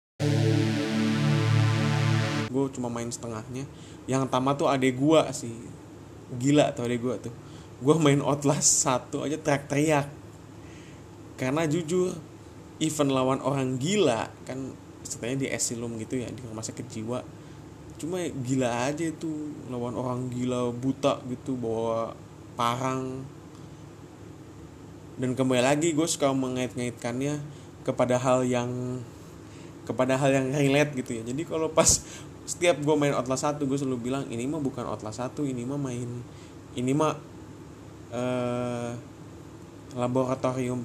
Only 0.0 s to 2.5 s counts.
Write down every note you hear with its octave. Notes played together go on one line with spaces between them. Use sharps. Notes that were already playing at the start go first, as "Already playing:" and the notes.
A2 D3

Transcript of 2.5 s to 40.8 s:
gue cuma main setengahnya. Yang tamat tuh adek gue sih. Gila tuh adek gue tuh gue main Outlast satu aja teriak-teriak. Karena jujur event lawan orang gila kan sebenarnya di asylum gitu ya di rumah sakit jiwa cuma gila aja itu. Lawan orang gila buta gitu bawa parang. Dan kembali lagi gue suka mengait-ngaitkannya kepada hal yang kepada hal yang relate gitu ya. Jadi kalau pas setiap gue main Outlast 1 gue selalu bilang ini mah bukan Outlast 1 ini mah main ini mah eh, laboratorium